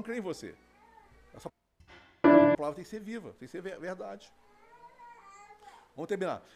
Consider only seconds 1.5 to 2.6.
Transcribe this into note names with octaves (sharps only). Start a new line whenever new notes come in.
D4 E4